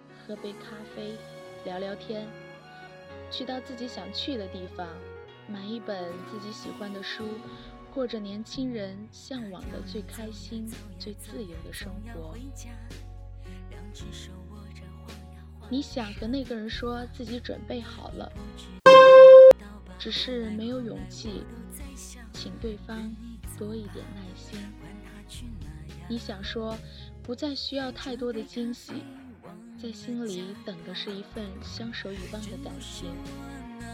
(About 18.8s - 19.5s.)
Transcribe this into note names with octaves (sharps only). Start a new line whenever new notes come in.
C5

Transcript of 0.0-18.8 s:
喝杯咖啡，聊聊天，去到自己想去的地方，买一本自己喜欢的书，过着年轻人向往的最开心、最自由的生活。你想和那个人说自己准备好了，